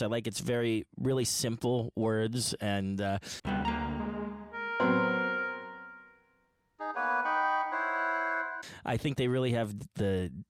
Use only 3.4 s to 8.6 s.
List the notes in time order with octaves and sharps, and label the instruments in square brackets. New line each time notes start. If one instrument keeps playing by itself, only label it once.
[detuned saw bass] D2 [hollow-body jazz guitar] C3 G3 B3
[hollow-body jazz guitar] A#3 A#5
[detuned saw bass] G#3
[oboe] A#4
[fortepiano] F#3 B3 C4
[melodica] D#4 G#4
A#3 B3 B4 C#5
D#4 G5 B5 C#6
E4 C5 C#5 F#5